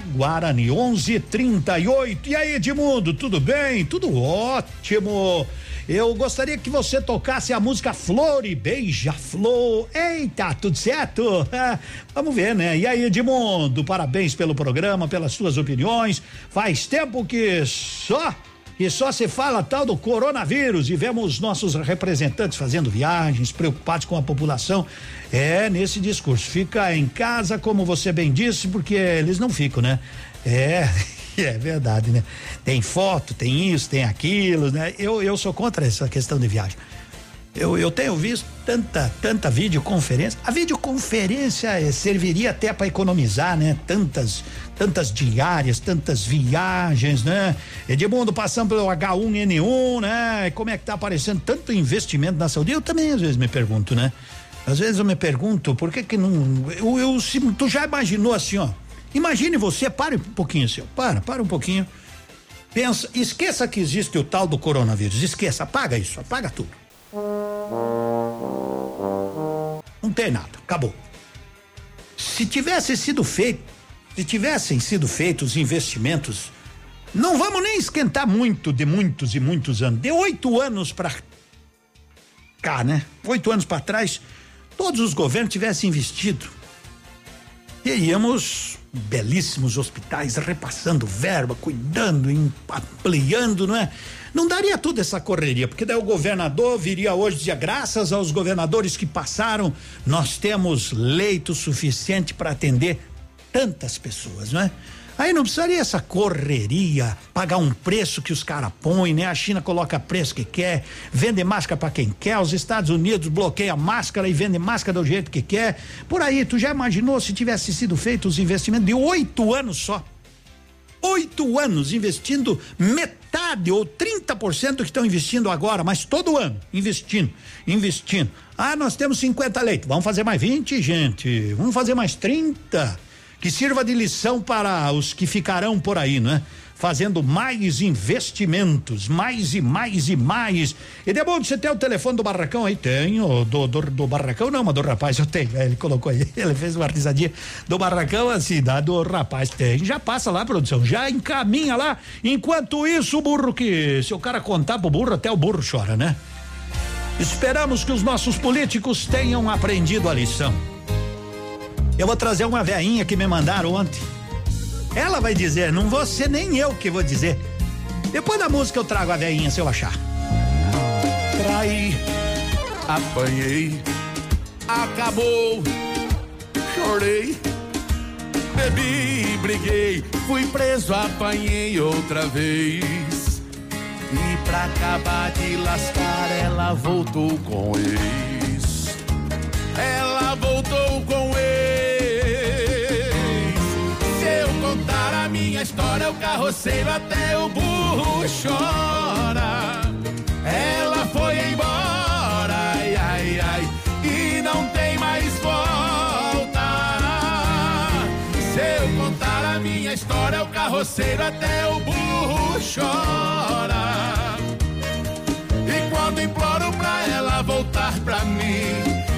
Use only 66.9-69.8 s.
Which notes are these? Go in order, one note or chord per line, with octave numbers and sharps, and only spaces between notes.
G#3
A#2
C2
G2
D#3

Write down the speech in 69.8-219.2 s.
Não tem nada, acabou. Se tivesse sido feito, se tivessem sido feitos investimentos, não vamos nem esquentar muito de muitos e muitos anos. De oito anos para cá, né? Oito anos para trás, todos os governos tivessem investido. Teríamos belíssimos hospitais repassando verba, cuidando, ampliando, não é? Não daria toda essa correria, porque daí o governador viria hoje e dizia: graças aos governadores que passaram, nós temos leito suficiente para atender tantas pessoas, não é? Aí não precisaria essa correria, pagar um preço que os caras põem, né? A China coloca preço que quer, vende máscara para quem quer, os Estados Unidos bloqueia máscara e vende máscara do jeito que quer. Por aí, tu já imaginou se tivesse sido feito os investimentos de oito anos só? Oito anos investindo metade ou 30% que estão investindo agora, mas todo ano, investindo, investindo. Ah, nós temos 50 leitos, vamos fazer mais 20, gente. Vamos fazer mais 30. Que sirva de lição para os que ficarão por aí, não é? Fazendo mais investimentos, mais e mais e mais. E de bom você tem o telefone do barracão aí? Tenho, do, do, do barracão não, mas do rapaz eu tenho. Ele colocou aí, ele fez uma risadinha do barracão assim, da do rapaz tem. Já passa lá, produção, já encaminha lá. Enquanto isso, burro que, se o cara contar pro burro, até o burro chora, né? Esperamos que os nossos políticos tenham aprendido a lição. Eu vou trazer uma veinha que me mandaram ontem. Ela vai dizer, não ser nem eu que vou dizer. Depois da música eu trago a veinha se eu achar. Traí, apanhei, acabou, chorei, bebi, briguei, fui preso, apanhei outra vez. E pra acabar de lascar, ela voltou com ex. Ela voltou com ex. Minha história, o carroceiro até o burro chora. Ela foi embora, ai, ai, ai, e não tem mais volta. Se eu contar a minha história, o carroceiro até o burro chora. E quando imploro pra ela voltar pra mim,